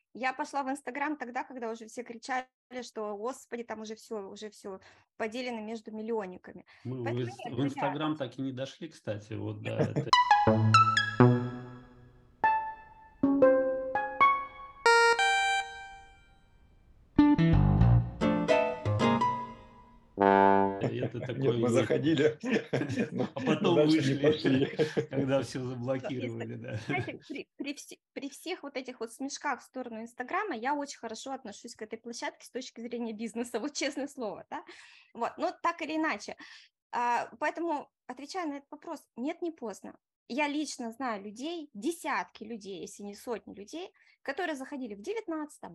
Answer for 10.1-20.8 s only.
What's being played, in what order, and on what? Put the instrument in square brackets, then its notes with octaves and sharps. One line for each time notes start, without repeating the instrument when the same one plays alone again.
[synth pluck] B5
G#5
A2
E6
G#6
B2
[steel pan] A5
C#4
C5
G#5
C#6
[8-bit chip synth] A#4
G5
[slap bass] D4
E3
G1
A#1
[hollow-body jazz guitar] F3 A3 D4
B4 D#5 E5 F#5 G#5 A5
G#2
C2 G#3 A#3 G#4
B5
[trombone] G2